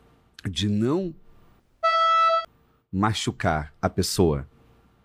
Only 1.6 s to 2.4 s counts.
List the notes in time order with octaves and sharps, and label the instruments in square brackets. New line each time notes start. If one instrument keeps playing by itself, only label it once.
[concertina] E5